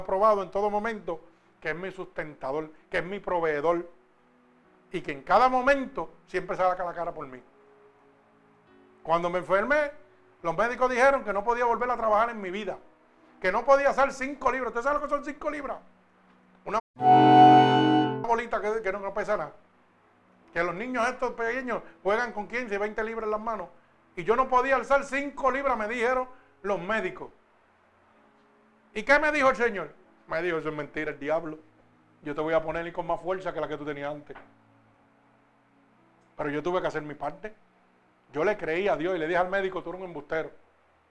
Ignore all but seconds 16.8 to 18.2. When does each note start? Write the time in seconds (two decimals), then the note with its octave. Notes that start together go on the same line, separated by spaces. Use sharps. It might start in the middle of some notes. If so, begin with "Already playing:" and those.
16.99 C3 A3 D#4 B4 F#5